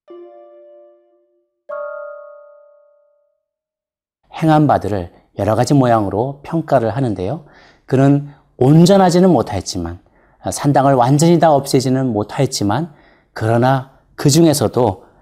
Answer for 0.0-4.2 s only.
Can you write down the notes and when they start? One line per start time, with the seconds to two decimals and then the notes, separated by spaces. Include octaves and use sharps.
0.08 F4 D5
1.69 D5 D#5 A5 C#6 D#6 F6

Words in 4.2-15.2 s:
행한 바들을 여러 가지 모양으로 평가를 하는데요. 그는 온전하지는 못하였지만 산당을 완전히 다 없애지는 못하였지만 그러나 그 중에서도